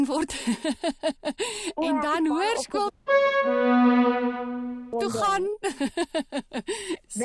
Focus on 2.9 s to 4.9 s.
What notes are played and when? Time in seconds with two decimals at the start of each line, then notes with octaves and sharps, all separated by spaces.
3.10 C#5
3.46 B3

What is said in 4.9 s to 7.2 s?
toe gaan. so.